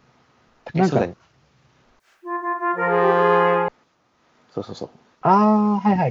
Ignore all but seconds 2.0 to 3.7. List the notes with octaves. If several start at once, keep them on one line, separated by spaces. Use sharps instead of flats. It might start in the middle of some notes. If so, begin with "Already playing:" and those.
F4
F4
F4
F3 A#4
G#4
G4
G#4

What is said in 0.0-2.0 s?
竹素材に。